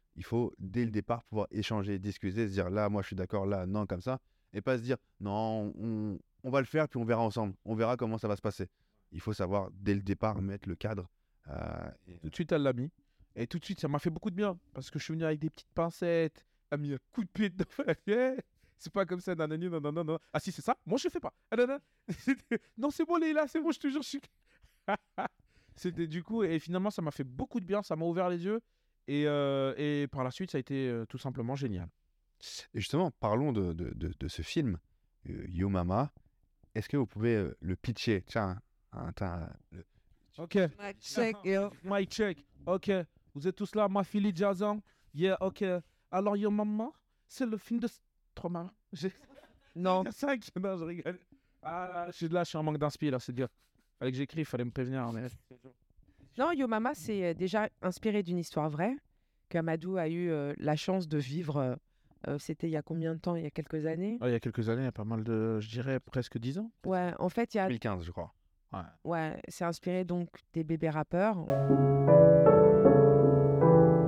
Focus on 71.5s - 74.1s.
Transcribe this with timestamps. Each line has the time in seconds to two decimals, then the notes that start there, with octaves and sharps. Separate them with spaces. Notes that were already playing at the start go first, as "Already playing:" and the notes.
Already playing: C#3 C#5 E5
71.70 C#3
72.07 E3 B4 D5
72.46 G3 A4 C#5
72.85 C#3 A4 C#5
73.23 C#3
73.61 E3 G4 B4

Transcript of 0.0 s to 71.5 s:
il faut dès le départ pouvoir échanger, discuter, se dire là, moi je suis d'accord, là, non, comme ça. Et pas se dire non, on, on va le faire, puis on verra ensemble. On verra comment ça va se passer. Il faut savoir dès le départ mettre le cadre. euh, et- Tout de suite, elle l'a mis. Et tout de suite, ça m'a fait beaucoup de bien. Parce que je suis venu avec des petites pincettes. Elle a mis un coup de pied dedans. C'est pas comme ça, nanani, non, non, non, non. Ah si, c'est ça Moi, je fais pas. Ah, non, non. C'était- non, c'est bon, Léla, c'est bon, je te jure, je suis... C'était du coup... Et finalement, ça m'a fait beaucoup de bien. Ça m'a ouvert les yeux. Et, euh, et par la suite, ça a été euh, tout simplement génial. Et justement, parlons de, de, de- de ce film, euh, Yo Mama. Est-ce que vous pouvez euh, le pitcher? Tiens, hein, tiens, le- Ok. Mic check. Ok. Vous êtes tous là, ma fille Jazan Yeah, ok. Alors, Yo Maman, c'est le film de... Trop marrant. Non, Il y a cinq. Non, je rigole. Ah, là, je suis là, je suis en manque d'inspi, là, c'est dur. Fallait que j'écrive, fallait me prévenir. Mais... non, Yo Mama, c'est euh, déjà inspiré d'une histoire vraie qu'Amadou a eu euh, la chance de vivre. euh, euh, C'était il y a combien de temps? Il y a quelques années? Ah, il y a quelques années, il y a pas mal de, je dirais presque 10 ans. Ouais, en fait, il y a 2015, je crois. Ouais, c'est inspiré donc des bébés rappeurs.